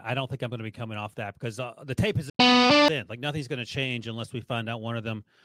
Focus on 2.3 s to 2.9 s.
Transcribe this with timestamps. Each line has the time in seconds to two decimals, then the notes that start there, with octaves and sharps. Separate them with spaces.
2.40 B3
2.71 D4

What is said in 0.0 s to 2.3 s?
I don't think I'm going to be coming off that because uh, the tape is